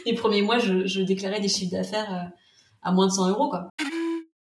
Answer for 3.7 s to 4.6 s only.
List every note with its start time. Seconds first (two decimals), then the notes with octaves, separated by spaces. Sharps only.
3.79 D#4
3.85 C#4
3.91 E4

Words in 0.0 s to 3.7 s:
Les premiers mois, je, je déclarais des chiffres d'affaires à moins de 100 euros, quoi.